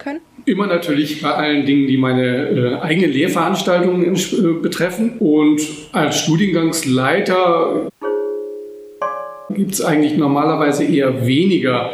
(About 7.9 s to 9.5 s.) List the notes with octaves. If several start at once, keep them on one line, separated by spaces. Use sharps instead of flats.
D#4 F4 G#4 C5 C#5
C#5 D5 F5 G#5 C6 D6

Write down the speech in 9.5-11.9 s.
gibt es eigentlich normalerweise eher weniger